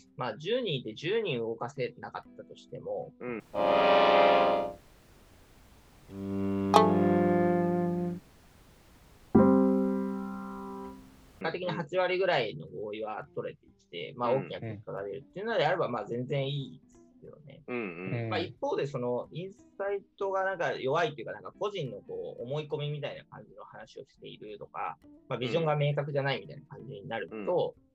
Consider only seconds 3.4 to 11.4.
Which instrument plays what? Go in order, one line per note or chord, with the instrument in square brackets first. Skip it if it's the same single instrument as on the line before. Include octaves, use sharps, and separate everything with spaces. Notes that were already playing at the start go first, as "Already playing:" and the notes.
[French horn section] F2 G#2 C#3 G3 F4 D5
[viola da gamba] G2
[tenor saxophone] F3 [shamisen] A3 G#4
[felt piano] G3 C4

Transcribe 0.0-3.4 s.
まあ、10人いて10人動かせなかったとしても、うん。